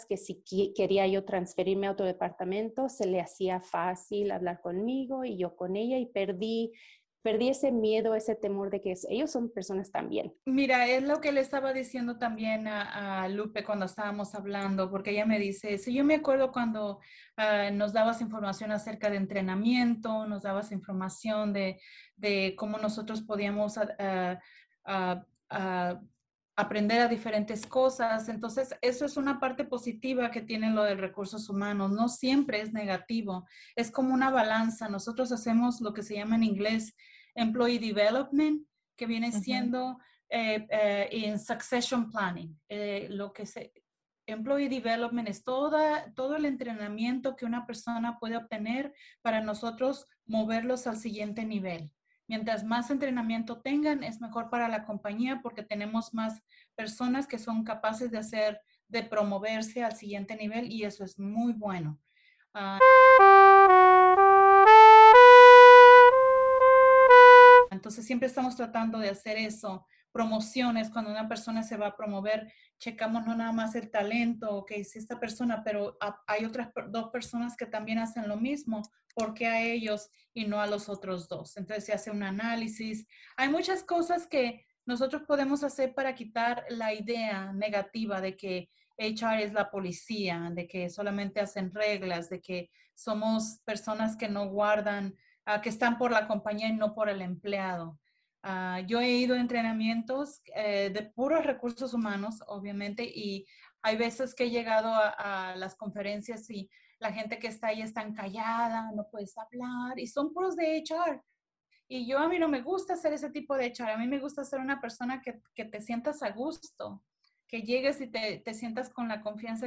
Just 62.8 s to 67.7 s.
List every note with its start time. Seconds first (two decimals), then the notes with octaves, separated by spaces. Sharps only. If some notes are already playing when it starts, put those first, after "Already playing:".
Already playing: C5
63.19 G4
63.68 F#4
64.17 G4
64.65 A4
65.14 B4
66.12 C5
66.60 C5
67.09 B4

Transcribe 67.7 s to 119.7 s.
entonces, siempre estamos tratando de hacer eso. Promociones, cuando una persona se va a promover, checamos no nada más el talento, ok, si esta persona, pero hay otras dos personas que también hacen lo mismo, ¿por qué a ellos y no a los otros dos? Entonces, se hace un análisis. Hay muchas cosas que nosotros podemos hacer para quitar la idea negativa de que HR es la policía, de que solamente hacen reglas, de que somos personas que no guardan, ah, que están por la compañía y no por el empleado. Ah, yo he ido a entrenamientos eh, de puros recursos humanos, obviamente, y hay veces que he llegado a, a, las conferencias y la gente que está ahí está callada, no puedes hablar, y son puros de HR. Y yo a mí no me gusta hacer ese tipo de hecho, a mí me gusta ser una persona que, que te sientas a gusto, que llegues y te, te, sientas con la confianza